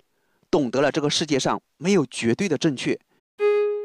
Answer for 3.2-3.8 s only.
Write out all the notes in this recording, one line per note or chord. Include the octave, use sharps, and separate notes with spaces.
G#4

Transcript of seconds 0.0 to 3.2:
懂得了这个世界上没有绝对的正确，